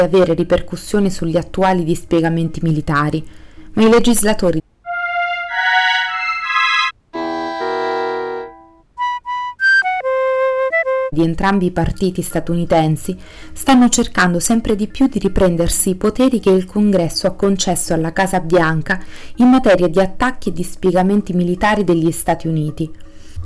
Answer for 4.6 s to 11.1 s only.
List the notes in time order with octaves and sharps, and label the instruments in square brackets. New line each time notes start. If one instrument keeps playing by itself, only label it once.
[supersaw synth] F5
F#5 A#5 F#6 G#6 B6
E6 C7
C6 D#6 E6 G#6 B6
[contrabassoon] E2 [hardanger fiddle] E4 G5
[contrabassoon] B2 [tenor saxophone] A#4
[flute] B5
B5
G6
F#5
C5
E5
C5